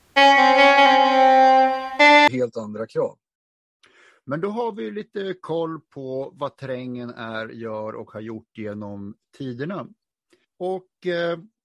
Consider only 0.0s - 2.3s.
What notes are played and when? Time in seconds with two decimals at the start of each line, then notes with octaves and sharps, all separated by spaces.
0.17 C#4
0.38 C4
0.57 C#4
0.77 C#4
0.86 C4
1.04 C4
1.99 D4